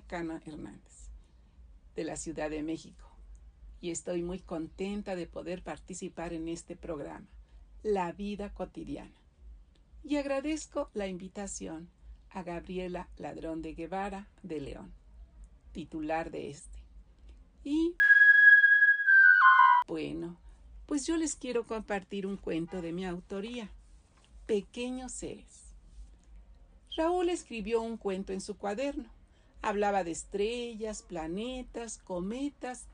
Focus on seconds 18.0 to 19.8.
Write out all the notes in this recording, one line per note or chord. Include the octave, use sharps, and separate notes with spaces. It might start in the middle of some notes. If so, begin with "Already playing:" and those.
Already playing: G#6
G6
F#6
C6
B5